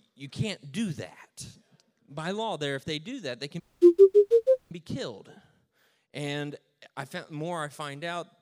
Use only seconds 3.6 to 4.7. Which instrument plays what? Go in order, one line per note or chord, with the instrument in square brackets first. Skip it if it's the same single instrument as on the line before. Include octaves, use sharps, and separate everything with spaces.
[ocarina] F4
G4
G#4
A#4
C5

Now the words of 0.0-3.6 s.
You can't do that by law. There, if they do that, they can